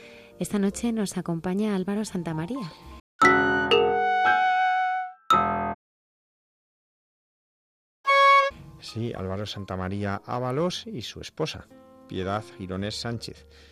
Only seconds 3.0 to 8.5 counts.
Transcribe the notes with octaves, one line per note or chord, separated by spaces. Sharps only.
E1 C#3 F#4 E6 F#6 B6
G#4 A#4 F#5
G#5 E6 G6
E1 D#6 E6
C#5 C#6